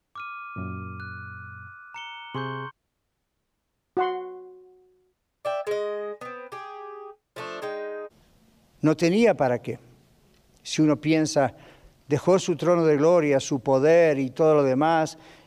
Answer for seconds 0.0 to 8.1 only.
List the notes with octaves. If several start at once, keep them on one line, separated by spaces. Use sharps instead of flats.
D6 F6 D#7
F#2 A#2
F#6
A#5 C#7 G7
C3 G#4 C6 C#6 G6
F#4 F#5 C6
D5 E5 G5
G#3 D#5
B3 C4
G4 G#4
F3 A3 D4
G#3 D#4 G5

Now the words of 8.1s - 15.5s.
No tenía para qué. Si uno piensa, dejó su trono de gloria, su poder y todo lo demás,